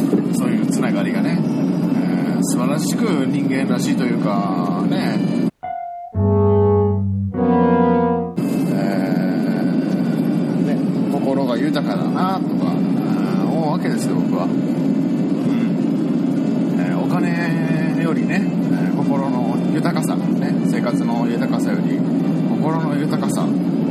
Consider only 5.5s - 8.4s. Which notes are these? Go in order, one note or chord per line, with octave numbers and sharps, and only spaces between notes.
F5 F#5
E2 G2 A3 G#4
F2 F#3 A#3 B3 C#4